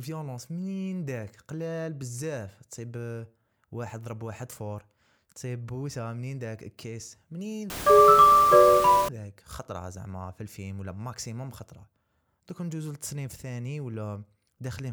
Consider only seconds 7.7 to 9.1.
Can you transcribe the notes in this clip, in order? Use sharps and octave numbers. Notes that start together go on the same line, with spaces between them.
G#4 D5 D6
D6
E6
D6
F#4 B4 D5
B5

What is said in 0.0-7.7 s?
violence منين داك؟ قلال بزاف. تصيب واحد ضرب واحد fort. تصيب بوسه منين داك؟ kiss منين